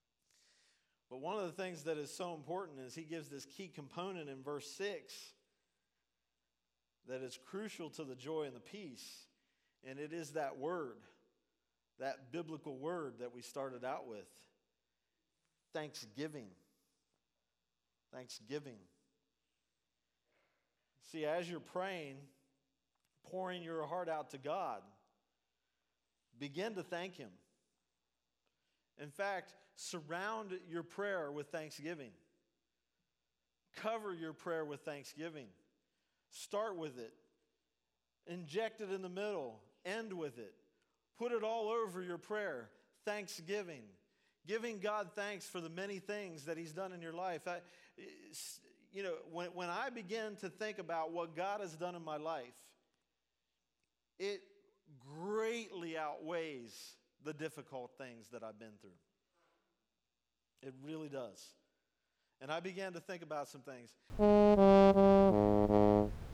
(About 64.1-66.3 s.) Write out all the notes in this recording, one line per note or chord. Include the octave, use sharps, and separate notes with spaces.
G#3
G3
G3
G#2
G#2